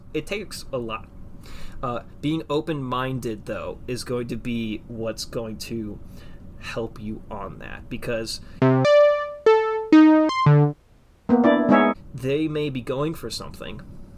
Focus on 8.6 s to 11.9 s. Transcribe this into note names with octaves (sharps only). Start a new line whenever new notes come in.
C3
D5
A4
D#4
C6
D3
A#3 B3
D4 E4 D5
G#3 B3 D#4 G#4 C#5 E5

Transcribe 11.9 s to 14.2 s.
they may be going for something